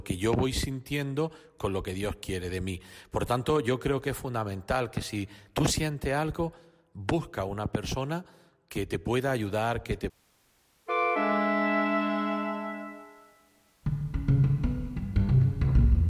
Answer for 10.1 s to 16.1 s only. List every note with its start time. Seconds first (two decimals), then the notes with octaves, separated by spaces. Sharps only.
10.89 F4 A4 B4 C6 D6
11.16 G#3 D4 E5
13.86 D3
14.14 C#4
14.28 C#3
14.44 D3
14.63 B3
14.96 G2
15.16 G2
15.29 C3
15.41 C#3
15.61 C#2
15.75 A#1
15.92 E2